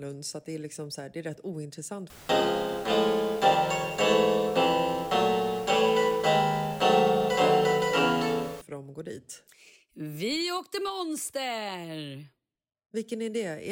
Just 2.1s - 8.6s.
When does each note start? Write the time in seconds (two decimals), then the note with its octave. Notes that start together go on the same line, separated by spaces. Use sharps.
2.29 C#2 C3 F3 G#3 D#5
2.86 A2 F3 G#3
3.42 F2 C3 D#3 G3 D5
3.70 C#5
3.98 G#2 E3 A3 C#5
4.56 F2 C3 E3
5.11 A#2 F#3 A3
5.67 A2 E3 G3 C#5
5.97 B4
6.24 D#2 D#3 G#3 B4
6.81 G#2 D#3 F#3 A3
7.30 B4
7.37 D#2 D3 F#3 C5
7.65 B4
7.82 B4
7.93 E2 C#3 E3 A#4
8.21 A4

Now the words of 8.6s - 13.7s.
för dem att gå dit. Vi åkte monster! Vilken är det?